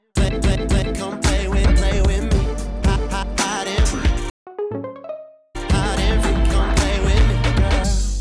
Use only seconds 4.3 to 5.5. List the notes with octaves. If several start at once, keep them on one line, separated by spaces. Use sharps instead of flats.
F#4
G#4
A2 F#3 C#4 A4
C5
C#5
E5
D#5